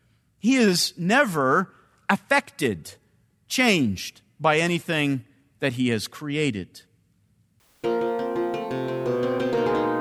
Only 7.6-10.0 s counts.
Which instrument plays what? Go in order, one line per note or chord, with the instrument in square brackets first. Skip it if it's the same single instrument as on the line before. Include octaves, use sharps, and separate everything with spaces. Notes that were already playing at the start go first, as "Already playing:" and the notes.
[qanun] F3 A#3 A#4
F3
C4
F3
A3
C3
C4
B2
C4
B2 C4 C5
A#3 D#4 A#4
G#3 G#4
D#4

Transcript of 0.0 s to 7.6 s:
he is never affected, changed by anything that he has created.